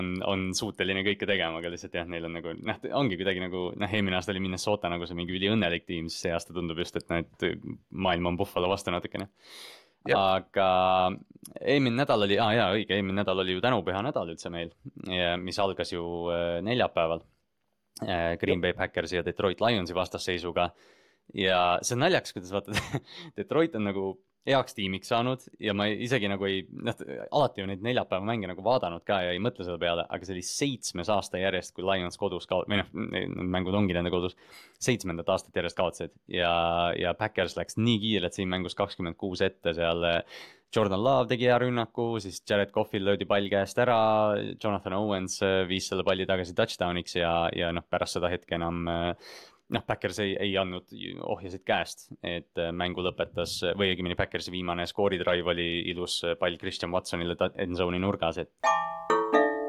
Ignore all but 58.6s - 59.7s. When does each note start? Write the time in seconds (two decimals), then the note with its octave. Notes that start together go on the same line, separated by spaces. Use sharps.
58.64 E5 G#5 A5 C6 D6
59.10 E4 F4 A4 C#5 C#6 E6
59.33 D4 D#4 A4 D5 E5 F5